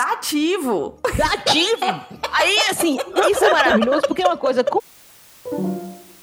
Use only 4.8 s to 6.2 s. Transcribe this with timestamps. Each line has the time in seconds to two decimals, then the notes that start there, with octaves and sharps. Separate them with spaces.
5.45 B4
5.52 D4
5.58 F#3
5.64 F4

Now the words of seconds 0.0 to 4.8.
dativo. Dativo! Aí, assim, isso é maravilhoso porque é uma coisa